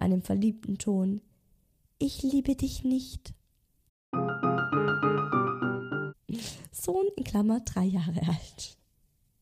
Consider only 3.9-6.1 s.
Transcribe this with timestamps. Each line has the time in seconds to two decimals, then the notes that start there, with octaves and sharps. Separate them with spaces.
4.13 C3 F3 G#3 D#6
4.28 F6
4.43 C3 F3 G#3 D#6
4.58 F6
4.72 D3 G#3 D#6
4.88 F6
5.03 D3 G#3 D#6
5.18 D#6
5.32 B2 G3 D6
5.47 D#6
5.62 B2 G3 F6
5.91 D3 G3 F6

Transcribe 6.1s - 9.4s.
Sohn in Klammer drei Jahre alt.